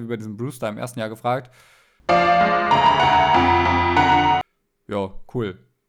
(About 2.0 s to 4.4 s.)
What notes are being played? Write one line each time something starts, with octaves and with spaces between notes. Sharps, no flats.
F3 D5 F5
G#3
D2 A#5
B5
D2 F#5 A#5
F2
F2
D3 F#5 A#5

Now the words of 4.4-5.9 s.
Ja, cool